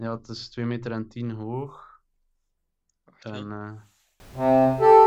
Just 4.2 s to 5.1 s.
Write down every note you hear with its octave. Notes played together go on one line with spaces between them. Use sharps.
C3
G4 A4